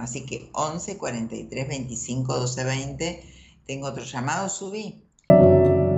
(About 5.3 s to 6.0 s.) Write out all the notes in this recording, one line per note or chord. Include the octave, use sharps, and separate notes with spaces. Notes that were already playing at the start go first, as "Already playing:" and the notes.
Already playing: F#1 D3 F#3 D5 E5
F#2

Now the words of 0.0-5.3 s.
Así que 11 43 25 12 20. Tengo otro llamado, subí.